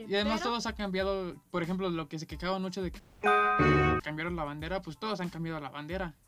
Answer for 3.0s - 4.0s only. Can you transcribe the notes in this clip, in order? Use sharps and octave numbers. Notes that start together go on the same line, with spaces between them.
G#3 G#4 F#5 D#6 G6 D#7
D#2 G#2 D3 F#4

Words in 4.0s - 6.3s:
cambiaron la bandera, pues todos han cambiado la bandera.